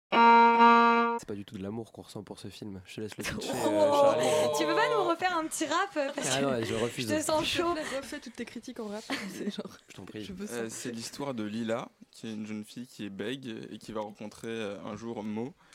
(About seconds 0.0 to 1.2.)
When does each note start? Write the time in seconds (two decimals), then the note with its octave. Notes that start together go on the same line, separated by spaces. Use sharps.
0.12 A#3
0.58 A#3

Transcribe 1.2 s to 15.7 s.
C'est pas du tout de l'amour qu'on ressent pour ce film. Je te laisse le pitcher, euh, Oh Charlie. tu peux pas nous refaire un petit rap euh, parce Ah que non, je refuse. je te sens chaud. Refais toutes tes critiques en rap. Genre. Je t'en prie. Euh, C'est l'histoire de Lila, qui est une jeune fille qui est bègue et qui va rencontrer euh, un jour Mo,